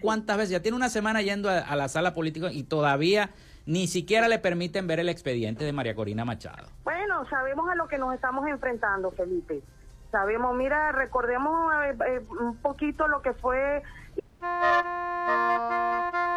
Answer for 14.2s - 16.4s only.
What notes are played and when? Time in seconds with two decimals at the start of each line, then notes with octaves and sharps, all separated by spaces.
14.42 F4
14.62 D#5
14.70 D5
14.84 F4
15.27 A#3 D#5
15.49 F5
15.70 F4 F5
15.92 F5
16.13 F4 F5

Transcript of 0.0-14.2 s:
cuantas veces, ya tiene una semana yendo a la sala política y todavía ni siquiera le permiten ver el expediente de María Corina Machado. Bueno, sabemos a lo que nos estamos enfrentando, Felipe. Sabemos, mira, recordemos eh, eh, un poquito lo que fue